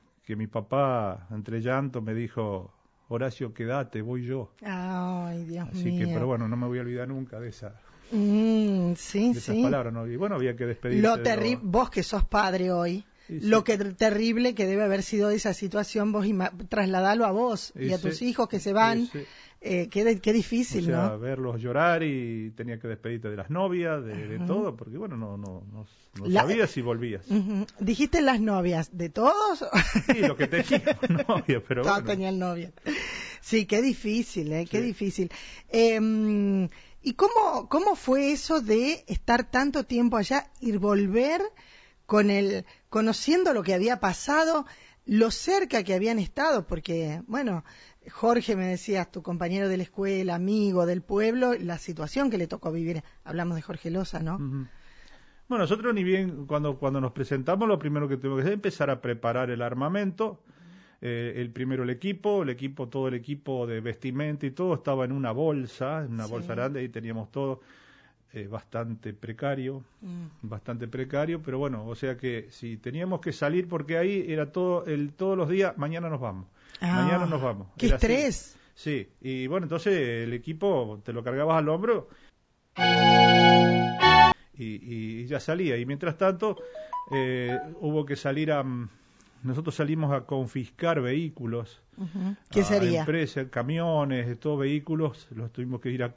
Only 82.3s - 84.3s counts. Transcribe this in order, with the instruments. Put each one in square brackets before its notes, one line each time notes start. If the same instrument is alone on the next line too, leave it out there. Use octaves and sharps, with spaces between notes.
[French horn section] A#2 F3 [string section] F#5 G#5
[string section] D#2 F#4 A5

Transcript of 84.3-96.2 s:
y, y ya salía. Y mientras tanto, eh, hubo que salir a... Nosotros salimos a confiscar vehículos. ¿Qué a sería? Empresas, camiones, todos vehículos, los tuvimos que ir a...